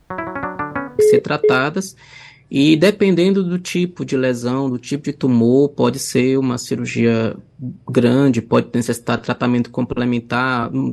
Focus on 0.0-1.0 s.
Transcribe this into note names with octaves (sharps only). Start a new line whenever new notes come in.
F#3
E4
F#3
C#4
F#3 D4
D3 D4
B3 C#4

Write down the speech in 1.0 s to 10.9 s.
que ser tratadas. E dependendo do tipo de lesão, do tipo de tumor, pode ser uma cirurgia grande, pode necessitar tratamento complementar, um